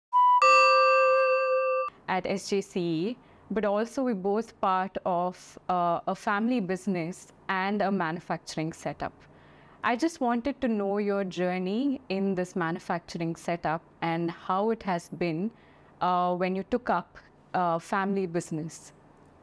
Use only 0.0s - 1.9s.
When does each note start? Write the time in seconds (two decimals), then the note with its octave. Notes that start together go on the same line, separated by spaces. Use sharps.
0.13 B5
0.42 C5 D6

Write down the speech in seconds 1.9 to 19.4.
at SJCE, but also we're both part of uh, a family business and a manufacturing setup. I just wanted to know your journey in this manufacturing setup and how it has been uh, when you took up uh, family business.